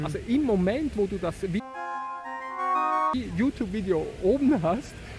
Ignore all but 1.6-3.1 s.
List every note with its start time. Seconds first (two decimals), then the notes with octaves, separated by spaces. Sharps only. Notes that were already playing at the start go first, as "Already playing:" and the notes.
Already playing: C4
1.74 F4 G#5
1.99 C4
2.24 C4 A#5
2.41 C6
2.49 F#4
2.58 C#6
2.75 D#4 D#6
2.92 C#6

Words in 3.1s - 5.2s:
YouTube-Video oben hast,